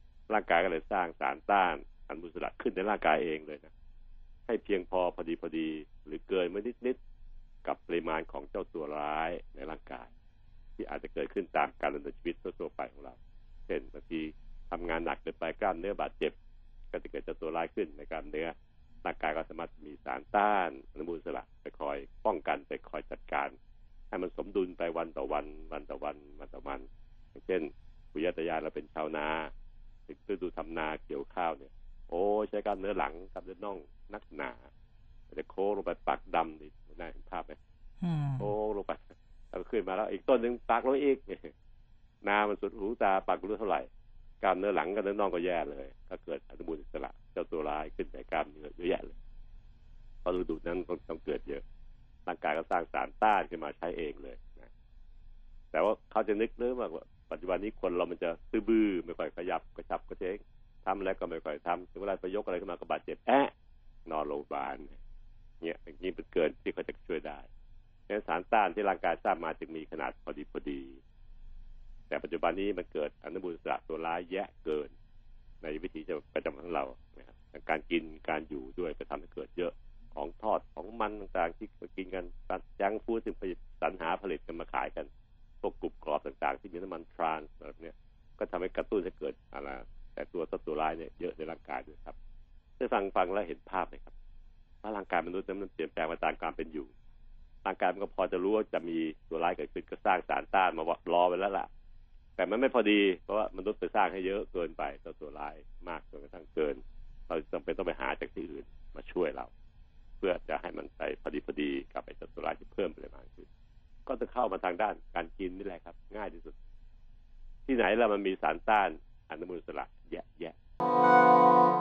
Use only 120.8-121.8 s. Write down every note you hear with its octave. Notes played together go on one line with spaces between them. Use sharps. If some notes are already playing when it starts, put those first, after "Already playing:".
Already playing: D3 F3 B3
F#5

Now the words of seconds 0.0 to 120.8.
ร่างกายก็เลยสร้างสารต้านอนุมูลอิสระขึ้นในร่างกายเองเลยนะให้เพียงพอพอดีพอดีหรือเกินมานิดนิดกับปริมาณของเจ้าตัวร้ายในร่างกายที่อาจจะเกิดขึ้นตามการดำเนินชีวิตทั่วไปของเราเช่นบางทีทำงานหนักเกินไปกล้ามเนื้อบาดเจ็บก็จะเกิดเจ้าตัวร้ายขึ้นในกล้ามเนื้อร่างกายก็สามารถมีสารต้านอนุมูลอิสระไปคอยป้องกันไปคอยจัดการให้มันสมดุลไปวันต่อวัน วันต่อวันวันต่อวันอย่างเช่นปุยตยาเราเป็นชาวนาถึงฤดูทำนาเกี่ยวข้าวเนี่ยโอ้ใช้กล้ามเนื้อหลังกล้ามเนื้อน่องนักหนาจะโค้งลงไปปักดำดินี่ได้เห็นภาพไหมโค้งลงไปแล้วขึ้นมาแล้วอีกต้นหนึ่งปักลงอีกนามันสุดหูตาปักรู้เท่าไหร่กล้ามเนื้อหลังกับเนื้อน่องก็แย่เลย ก็เกิดอนุมูลอิสระเจ้าตัวร้ายขึ้นในกล้ามเนื้อเยอะแยะเลยพอฤดูนั้นต้องต้องเกิดเยอะร่างกายก็สร้างสารต้านขึ้นมาใช้เองเลยนะแต่ว่าเขาจะนึกเรื่องว่าปัจจุบันนี้คนเรามันจะตื้อบื้อไม่ค่อยขยับกระชับกระเชงทำอะไรก็ไม่ค่อยทำถึงเวลาไปยกอะไรขึ้นมาก็บาดเจ็บแอะนอนโรงพยาบาลเนี่ยอย่างนี้เป็นเกินที่เขาจะช่วยได้ดังนั้นสารต้านที่ร่างกายสร้างมาจึงมีขนาดพอดีพอดีแต่ปัจจุบันนี้มันเกิดอนุมูลอิสระตัวร้ายแยะเกินในวิถีจะประจำของเรานะครับการกินการอยู่ด้วยก็ทำให้เกิดเยอะของทอดของมันต่างๆ ที่กินกันตัดยังฟูดถึงผลิตสรรหาผลิตกันมาขายกันพวกกรุบกรอบต่างๆ ที่มีน้ำมันทรานแบบนี้ก็ทำให้กระตุ้นให้เกิดอะไรแต่ตัวตัตัวร้ายเนี่ยเยอะในร่างกายด้วยครับได้ฟังฟังแล้วเห็นภาพไหมครับว่าร่างกายมนุษย์นั้นมันเปลี่ยนแปลงไปตามการเป็นอยู่ร่างกายมันก็พอจะรู้ว่าจะมีตัวร้ายเกิดขึ้นก็สร้างสารต้านมารอไว้แล้วล่ะแต่มันไม่พอดีเพราะว่ามนุษย์ไปสร้างให้เยอะเกินไปตัวตัวร้ายมากจนกระทั่งเกินเราจำเป็นต้องไปหาจากที่อื่นมาช่วยเราเพื่อจะให้มันไปพอดีพอดีกับไอ้ตัวร้ายที่เพิ่มปริมาณขึ้นก็จะเข้ามาทางด้านการกินนี่แหละครับ ง่ายที่สุดที่ไหนแล้วมันมีสารต้านอนุมูลอิสระ แยะแยะ